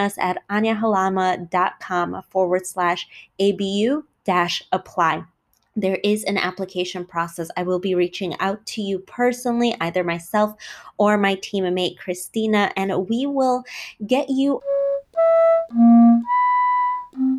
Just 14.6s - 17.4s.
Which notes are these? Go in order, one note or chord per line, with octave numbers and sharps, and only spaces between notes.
C#5
E5
A#3
B5
C4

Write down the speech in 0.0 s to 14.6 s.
us at aniahalama.com forward slash ABU dash apply there is an application process. I will be reaching out to you personally, either myself or my teammate Christina, and we will get you